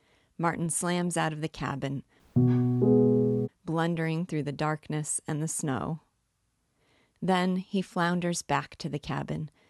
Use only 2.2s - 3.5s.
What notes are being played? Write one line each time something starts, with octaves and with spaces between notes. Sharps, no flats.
B2
G#3 B3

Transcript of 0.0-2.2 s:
Martin slams out of the cabin,